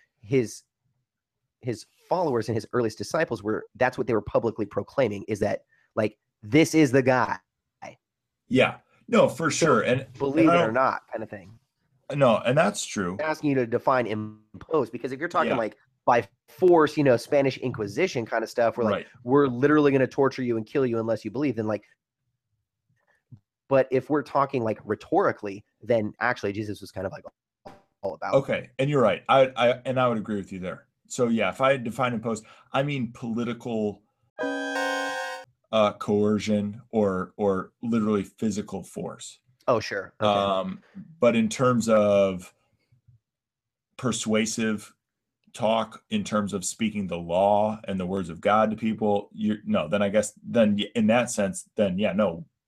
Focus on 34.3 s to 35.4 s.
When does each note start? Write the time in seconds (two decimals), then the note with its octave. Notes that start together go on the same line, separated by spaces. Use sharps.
34.39 C#4 B4 D#5 G5 G#5
34.75 C5 F#5 A#5